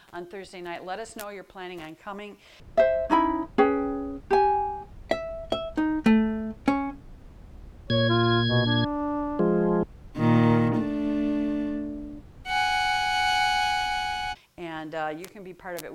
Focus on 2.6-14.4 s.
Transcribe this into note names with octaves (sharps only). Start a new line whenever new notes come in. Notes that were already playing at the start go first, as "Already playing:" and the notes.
C5 E5
C#4 D#4 E4 B5
C#4 G#4 B4 G5
G4 G#5
E5
E5
D#4
A3
C#4
A#2 C#5 G#6
F4
B2
D4
F3 G#3
A#2 D#3
A3 D4
F#5 G#5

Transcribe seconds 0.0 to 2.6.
on Thursday night, let us know you're planning on coming